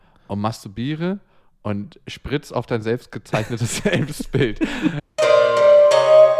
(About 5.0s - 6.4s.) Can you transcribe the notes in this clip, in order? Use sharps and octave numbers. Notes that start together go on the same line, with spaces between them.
D#5
A#2 C5 D5
G3
C3 C#5 D#5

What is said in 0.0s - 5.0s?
Und masturbiere und spritz auf dein selbst gezeichnetes Selbstbild.